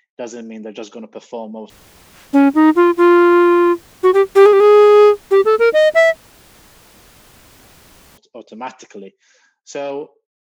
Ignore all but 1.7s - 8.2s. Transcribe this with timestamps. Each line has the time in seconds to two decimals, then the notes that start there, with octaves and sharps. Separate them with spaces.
2.33 C#4
2.55 D#4
2.76 F4
2.97 F4
4.03 F#4
4.14 G4
4.35 G4
4.46 G#4
4.53 G4
4.60 G#4
5.31 G4
5.45 A4
5.59 A#4
5.73 D#5
5.95 E5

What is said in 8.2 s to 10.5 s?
automatically. So